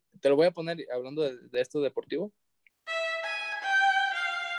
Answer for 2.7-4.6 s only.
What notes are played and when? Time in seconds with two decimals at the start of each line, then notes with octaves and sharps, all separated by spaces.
2.88 E5
3.24 G#5
3.63 G5
4.14 F5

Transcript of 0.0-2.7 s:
te lo voy a poner hablando de, de esto deportivo,